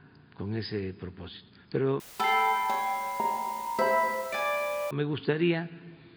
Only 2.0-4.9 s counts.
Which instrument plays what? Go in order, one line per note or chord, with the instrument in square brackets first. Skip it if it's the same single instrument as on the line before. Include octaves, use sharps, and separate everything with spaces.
[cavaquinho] A4 G5 [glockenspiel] B5 C7
[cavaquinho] C#5 [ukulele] G5
[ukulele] A#5
[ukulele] C5 B5 [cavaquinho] E5
[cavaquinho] D5 G#5 [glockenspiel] D7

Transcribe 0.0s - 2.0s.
con ese propósito. Pero